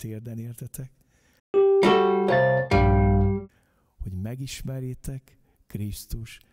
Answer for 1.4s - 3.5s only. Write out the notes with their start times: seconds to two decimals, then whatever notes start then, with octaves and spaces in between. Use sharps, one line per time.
1.54 G4
1.83 G3 F#4 A4
2.28 C2 C#5 F5 A6
2.71 A#1 G2 G3 F5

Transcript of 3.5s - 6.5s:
hogy megismerjétek Krisztus